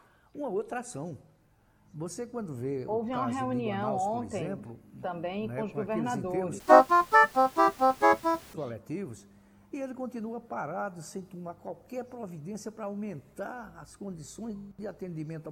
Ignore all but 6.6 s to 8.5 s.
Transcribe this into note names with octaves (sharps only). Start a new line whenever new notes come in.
C4 D#4 F#4
F4
A4 D5
C4
E4 G4
C4
E4 G#4 C#5
E4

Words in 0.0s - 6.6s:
uma outra ação. Você quando vê houve uma reunião Manaus, ontem exemplo, também né, com os com governadores